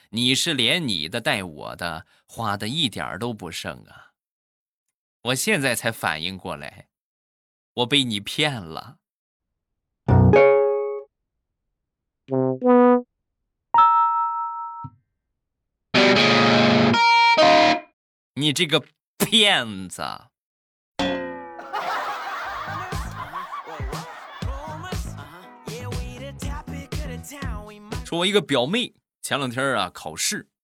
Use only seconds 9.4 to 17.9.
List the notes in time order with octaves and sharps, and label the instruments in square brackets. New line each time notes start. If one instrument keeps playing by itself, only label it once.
[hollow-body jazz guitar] B1 F#2
G#4 C#5
[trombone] C3
B3
[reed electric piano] A#5 E6
[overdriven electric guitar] B2 G3
A#2 G#3
A#4
D#4 F4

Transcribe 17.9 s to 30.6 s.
你这个骗子！说，我一个表妹前两天啊考试